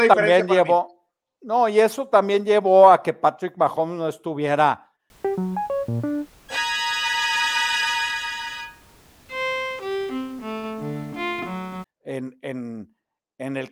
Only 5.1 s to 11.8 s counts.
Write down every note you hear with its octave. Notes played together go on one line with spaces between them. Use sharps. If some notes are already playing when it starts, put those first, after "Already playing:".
G4
F#3
G#5
C#5
A#2
D4
A#5 D#6 F#6 G#6 B6
C5
G4
C4
A3
D3
F4
F#3